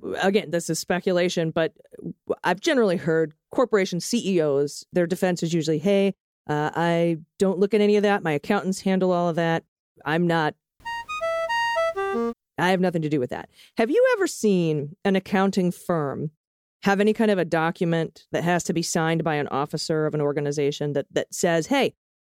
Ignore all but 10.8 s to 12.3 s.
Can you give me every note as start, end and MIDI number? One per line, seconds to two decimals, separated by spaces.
10.86 11.00 82
11.09 11.18 87
11.21 11.45 76
11.49 11.75 82
11.76 11.89 76
11.96 12.13 67
12.14 12.29 58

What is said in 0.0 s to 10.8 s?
again, this is speculation, but I've generally heard corporation CEOs, their defense is usually, "Hey, uh, I don't look at any of that. My accountants handle all of that. I'm not,